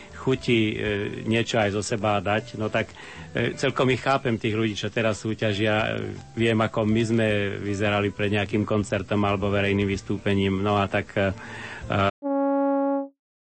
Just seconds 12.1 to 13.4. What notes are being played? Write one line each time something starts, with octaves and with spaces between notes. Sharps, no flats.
C#4